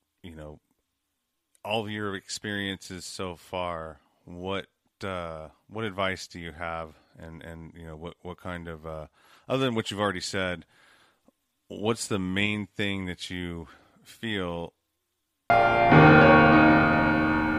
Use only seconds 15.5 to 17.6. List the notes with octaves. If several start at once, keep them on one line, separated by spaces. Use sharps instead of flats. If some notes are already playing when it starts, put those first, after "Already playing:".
Already playing: A#1 A#2 F5 G5 G#5
F1 D#2 D#3 A#3
C#5
D#4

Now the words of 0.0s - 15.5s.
you know all of your experiences so far, what uh, what advice do you have? And and you know what what kind of uh, other than what you've already said, what's the main thing that you feel?